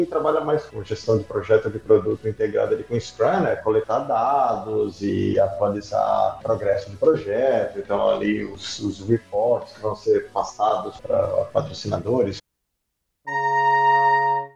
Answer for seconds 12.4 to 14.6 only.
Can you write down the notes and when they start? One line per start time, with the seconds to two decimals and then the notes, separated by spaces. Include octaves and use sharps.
13.28 C#3 A#5